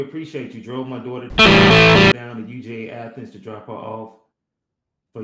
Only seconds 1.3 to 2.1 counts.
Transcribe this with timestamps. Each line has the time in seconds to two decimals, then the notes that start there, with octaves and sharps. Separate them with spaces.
1.39 A3
1.45 A2 E3 G3
1.70 A3
1.95 G3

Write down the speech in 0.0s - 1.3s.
appreciate you. Drove my daughter